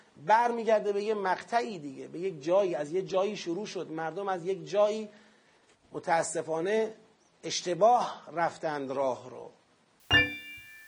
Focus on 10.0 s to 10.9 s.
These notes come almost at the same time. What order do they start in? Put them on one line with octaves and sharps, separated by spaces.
F7 A6 D7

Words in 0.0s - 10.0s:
برمیگرده به یه مقطعی دیگه به یک جایی از یه جایی شروع شد. مردم از یک جایی متاسفانه اشتباه رفتند راه رو.